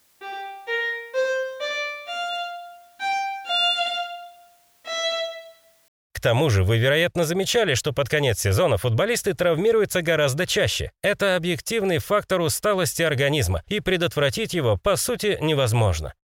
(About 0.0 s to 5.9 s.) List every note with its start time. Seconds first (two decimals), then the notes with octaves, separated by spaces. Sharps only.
0.21 G4
0.67 A#4
1.14 C5
1.61 D5
2.07 F5
3.00 G5
3.47 F5
4.86 E5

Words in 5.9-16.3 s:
К тому же вы, вероятно, замечали, что под конец сезона футболисты травмируются гораздо чаще. Это объективный фактор усталости организма, и предотвратить его, по сути, невозможно.